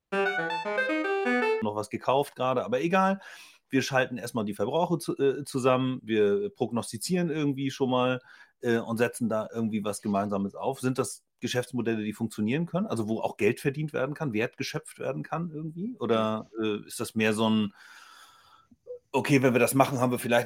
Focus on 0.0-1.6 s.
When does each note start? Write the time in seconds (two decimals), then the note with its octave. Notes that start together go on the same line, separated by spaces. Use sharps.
0.12 G3
0.25 F#5
0.38 E3
0.50 A5
0.65 G#3
0.77 C5
0.89 D#4
1.04 G4
1.25 B3
1.42 A4